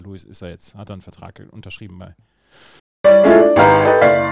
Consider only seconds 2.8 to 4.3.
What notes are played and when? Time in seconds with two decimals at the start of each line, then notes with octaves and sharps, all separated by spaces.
3.04 G3 C#5 D5
3.24 G#3 A3 C#4 E4 F4 A4
3.38 D4
3.56 G#1 G#2 G4 B4 F5 A#5
3.85 G4 A4 B4 D#5
4.01 F#1 D5 F5 B6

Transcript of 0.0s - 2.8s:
Louis ist er jetzt, hat er einen Vertrag unterschrieben bei